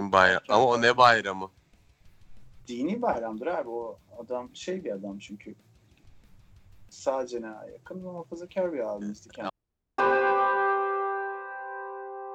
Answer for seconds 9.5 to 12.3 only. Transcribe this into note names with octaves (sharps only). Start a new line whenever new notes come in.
G4 B4 C5 G5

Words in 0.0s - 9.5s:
Bugün bayram. Ama o ne bayramı? Dini bayramdır abi. O adam şey bir adam çünkü. Sağ cenaha yakın muhafazakar bir abimizdi kendisi.